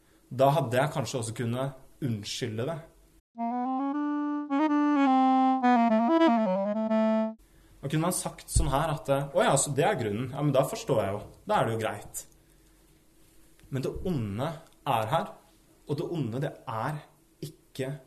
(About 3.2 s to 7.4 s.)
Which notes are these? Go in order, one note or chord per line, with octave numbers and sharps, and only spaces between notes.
A#3
B3
C4
C#4
D4
C#4
D#4
D4
C#4
C4
B3
A#3
A3
A#3
E4
E4
A#3
A3
F#3
G3
G#3
A3
A3